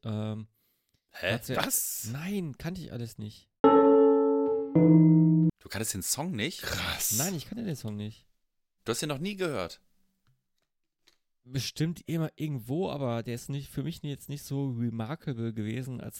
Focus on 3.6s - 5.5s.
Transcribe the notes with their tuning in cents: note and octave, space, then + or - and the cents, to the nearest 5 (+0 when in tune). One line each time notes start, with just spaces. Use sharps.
C#4 +0 A4 +0
E3 +0 D#4 +0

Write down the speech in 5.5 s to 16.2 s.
Du kanntest den Song nicht? Krass. Nein, ich kannte den Song nicht. Du hast den noch nie gehört? Bestimmt immer irgendwo, aber der ist nicht für mich jetzt nicht so remarkable gewesen, als